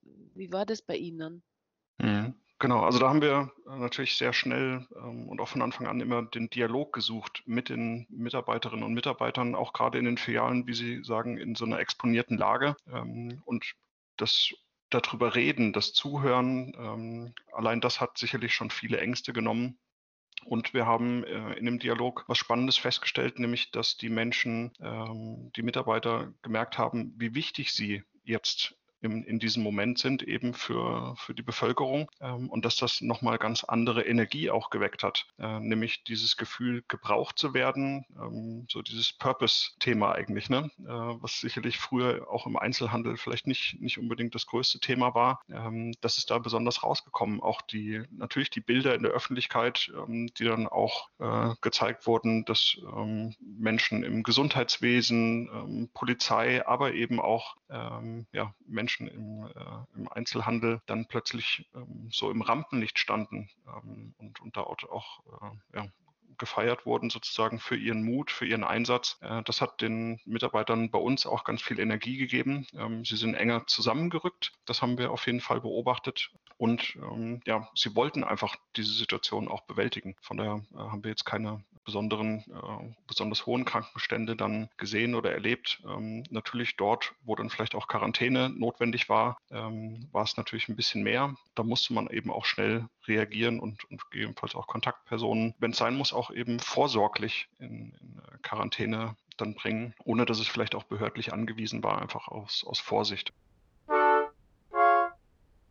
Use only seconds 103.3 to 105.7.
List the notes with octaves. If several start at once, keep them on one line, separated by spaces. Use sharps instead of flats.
D4 F#4 A4
F4 G#4 C#5 F5